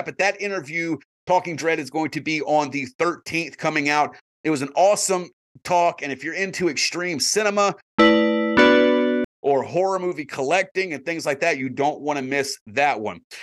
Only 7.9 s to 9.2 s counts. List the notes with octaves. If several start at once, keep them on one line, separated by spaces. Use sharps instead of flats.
A3 E4 B4 D5
B3 D4 F#4 B4 D5